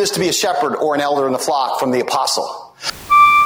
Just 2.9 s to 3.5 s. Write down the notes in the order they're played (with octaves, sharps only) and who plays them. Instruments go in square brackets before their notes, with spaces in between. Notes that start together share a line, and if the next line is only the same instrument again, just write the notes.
[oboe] D6